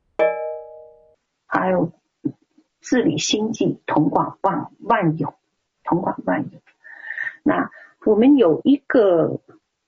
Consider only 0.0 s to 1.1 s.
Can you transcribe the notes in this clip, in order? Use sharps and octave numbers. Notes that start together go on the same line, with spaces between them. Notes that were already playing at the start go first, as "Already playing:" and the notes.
A#4 D5 D#5 G#5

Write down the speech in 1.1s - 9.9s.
还有治理星际，统管万万有，统管万有。那我们有一个，